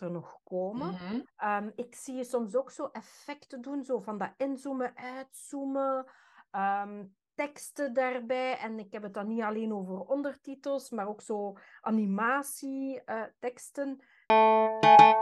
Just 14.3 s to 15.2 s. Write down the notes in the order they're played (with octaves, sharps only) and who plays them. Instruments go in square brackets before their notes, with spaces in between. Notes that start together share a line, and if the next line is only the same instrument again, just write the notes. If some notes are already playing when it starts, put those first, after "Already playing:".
Already playing: [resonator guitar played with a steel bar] A3
[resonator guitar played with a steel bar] A3 [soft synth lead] G#5
[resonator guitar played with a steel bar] A3